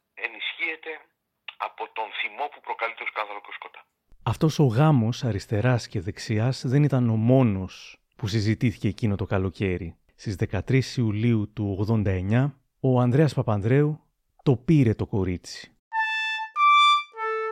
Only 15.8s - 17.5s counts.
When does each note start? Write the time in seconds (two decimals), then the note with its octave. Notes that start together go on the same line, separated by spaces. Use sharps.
15.94 A5
16.57 D6
17.16 A4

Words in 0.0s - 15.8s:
ενισχύεται από τον θυμό που προκαλεί το σκάνδαλος Κοσκοτά. Αυτός ο γάμος αριστεράς και δεξιάς δεν ήταν ο μόνος που συζητήθηκε εκείνο το καλοκαίρι. Στις 13 Ιουλίου του 89, ο Ανδρέας Παπανδρέου το πήρε το κορίτσι.